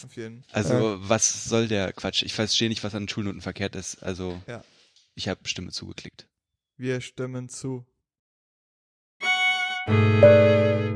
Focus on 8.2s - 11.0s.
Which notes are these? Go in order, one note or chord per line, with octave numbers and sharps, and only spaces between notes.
F#5 C#6
G#2 B2 A3 G#4
B4 C#5 D5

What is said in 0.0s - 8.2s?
auf jeden. also was soll der Quatsch? Ich verstehe nicht, was an Schulnoten verkehrt ist. Also Ja. ich habe Stimme zugeklickt. Wir stimmen zu.